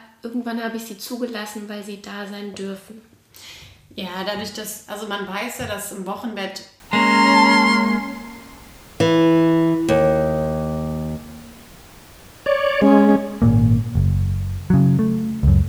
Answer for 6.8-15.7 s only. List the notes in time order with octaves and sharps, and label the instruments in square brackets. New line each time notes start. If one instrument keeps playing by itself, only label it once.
[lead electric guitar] G#3 A#3 [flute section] C#4 [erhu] A#5 [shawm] C6
[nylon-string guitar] E3
D#2
[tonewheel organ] C#5 D5
[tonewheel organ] G#3 [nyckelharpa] C#4
[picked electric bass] G#1 A#2 A#3
F#1
C#3 F#3
A3
C#2 F#2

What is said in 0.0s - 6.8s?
irgendwann habe ich sie zugelassen, weil sie da sein dürfen? Ja, dadurch, dass, also man weiß ja, dass im Wochenbett